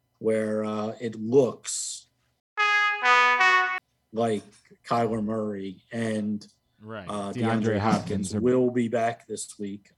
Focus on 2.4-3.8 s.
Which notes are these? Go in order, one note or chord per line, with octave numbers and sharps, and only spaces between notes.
G#4
B3
F#4